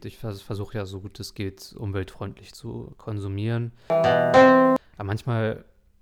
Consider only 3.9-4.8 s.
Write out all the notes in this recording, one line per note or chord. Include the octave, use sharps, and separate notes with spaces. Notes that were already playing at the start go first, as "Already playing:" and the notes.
Already playing: E3 G3
B2
C4